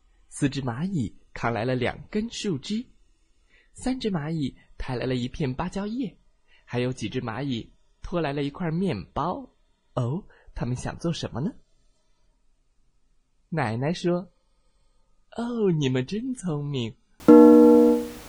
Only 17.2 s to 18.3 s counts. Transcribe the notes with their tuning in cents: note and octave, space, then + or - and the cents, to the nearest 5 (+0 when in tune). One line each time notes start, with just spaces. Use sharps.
A#3 +40 D#4 -40 A#4 +45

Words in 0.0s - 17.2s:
四只蚂蚁扛来了两根树枝。三只蚂蚁抬来了一片芭蕉叶，还有几只蚂蚁拖来了一块面包。哦，他们想做什么呢？奶奶说：“哦，你们真聪明！